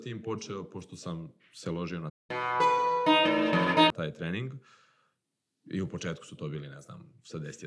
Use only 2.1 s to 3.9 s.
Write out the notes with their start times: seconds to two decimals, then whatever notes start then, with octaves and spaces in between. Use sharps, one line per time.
2.30 B2
2.60 B4
3.06 D#4
3.25 A2
3.53 F2
3.77 D#4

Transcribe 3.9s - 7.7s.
taj trening, i u početku su to bili, ne znam, sa 10,